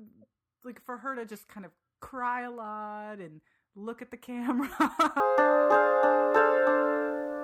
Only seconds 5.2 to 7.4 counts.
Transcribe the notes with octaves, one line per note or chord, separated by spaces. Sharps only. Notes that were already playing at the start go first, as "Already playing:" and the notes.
Already playing: G#4 C5 F5
D4
G#4 C5 F5
D4
A4 C5 F5
D4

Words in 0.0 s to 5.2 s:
like for her to just kind of cry a lot and look at the camera